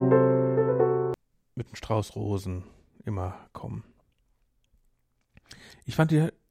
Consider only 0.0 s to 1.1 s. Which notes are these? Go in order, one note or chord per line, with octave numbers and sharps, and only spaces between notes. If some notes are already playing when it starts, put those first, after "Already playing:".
Already playing: C3 F#3 C4
A4 C5
A4
B4
F#4 A4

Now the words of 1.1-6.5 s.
mit einem Strauß Rosen immer kommen. Ich fand die